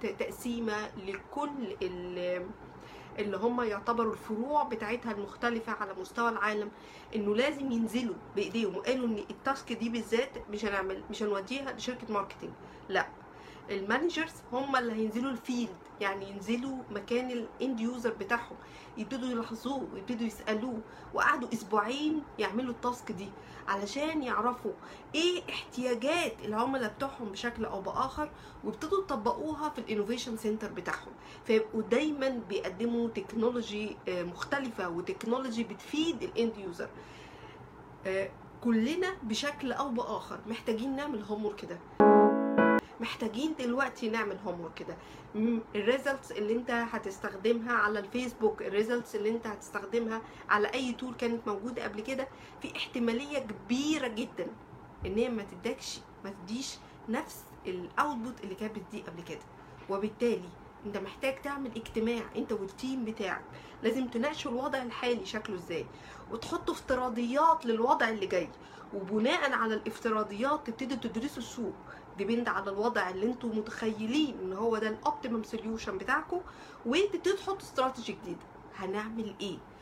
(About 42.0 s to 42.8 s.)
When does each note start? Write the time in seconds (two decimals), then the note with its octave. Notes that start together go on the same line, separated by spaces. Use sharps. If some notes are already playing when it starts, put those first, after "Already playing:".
Already playing: G#3 A3 C#4 E4 B4
42.58 A3 C#4 E4 B4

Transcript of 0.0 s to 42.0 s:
تقسيمة لكل اللي هم يعتبروا الفروع بتاعتها المختلفة على مستوى العالم إنه لازم ينزلوا بإيديهم وقالوا إن ال task دي بالذات مش هنعمل مش هنوديها لشركة marketing. لأ ال managers هم اللي هينزلوا ال field يعني ينزلوا مكان ال end user بتاعهم. يبتدوا يلاحظوه ويبتدوا يسألوه. وقعدوا أسبوعين يعملوا ال task دي علشان يعرفوا إيه احتياجات العملاء بتوعهم بشكل أو بآخر ويبتدوا يطبقوها في ال innovation center بتاعهم. فيبقوا دايما بيقدموا technology آه، مختلفة و technology بتفيد ال end user كلنا بشكل أو بآخر محتاجين نعمل هوم وورك